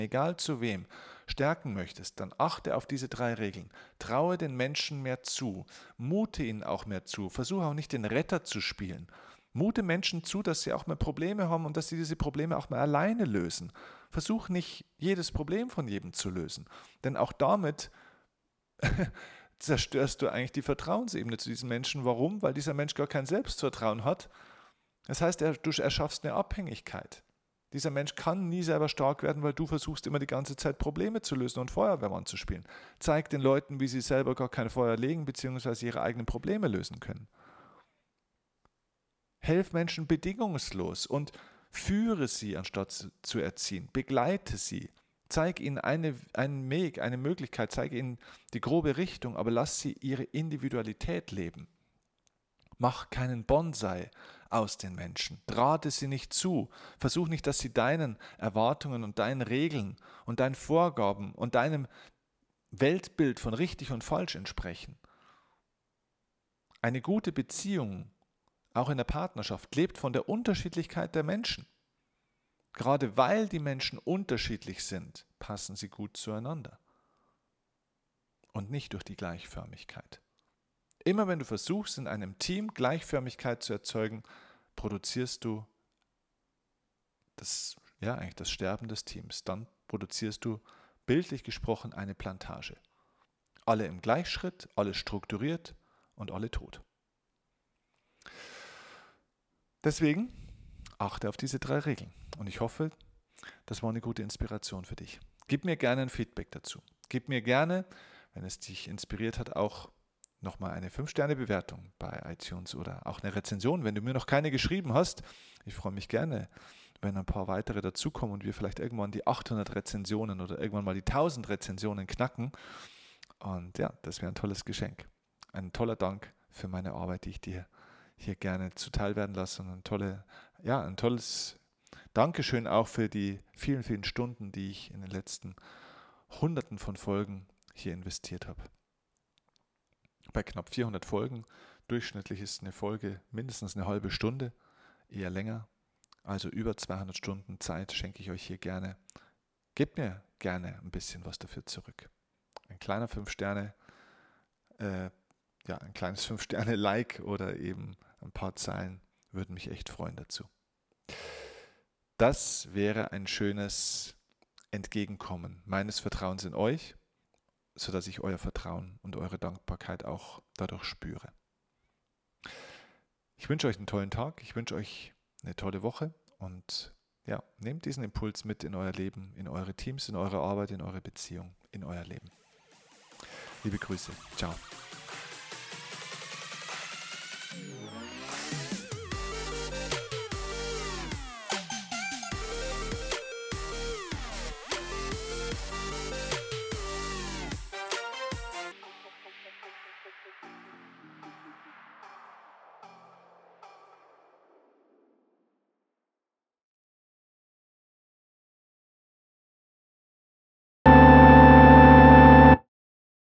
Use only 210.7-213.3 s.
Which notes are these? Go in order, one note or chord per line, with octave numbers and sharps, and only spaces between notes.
D2 B3 C4 A5